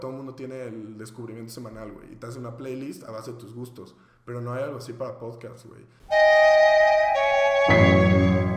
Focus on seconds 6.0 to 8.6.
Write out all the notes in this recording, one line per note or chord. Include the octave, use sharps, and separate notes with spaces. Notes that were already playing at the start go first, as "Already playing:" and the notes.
D#5 E5 G5 G#5
C#5
A1 F#2 B6 C7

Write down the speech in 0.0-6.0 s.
todo el mundo tiene el descubrimiento semanal, güey, y te hace una playlist a base de tus gustos pero no hay algo así para podcast, güey.